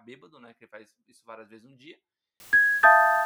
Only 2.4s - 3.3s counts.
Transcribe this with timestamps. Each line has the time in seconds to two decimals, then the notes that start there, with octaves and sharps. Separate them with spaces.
2.53 G#6
2.83 E5 F5 A5 D#6 G6 A6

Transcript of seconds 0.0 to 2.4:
bêbado, né? Que ele faz isso várias vezes no dia.